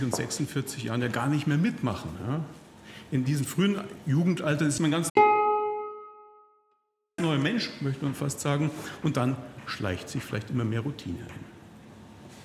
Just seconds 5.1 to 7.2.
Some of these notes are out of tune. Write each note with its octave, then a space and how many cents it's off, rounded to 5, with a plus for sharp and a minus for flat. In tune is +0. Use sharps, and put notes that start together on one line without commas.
G#4 +25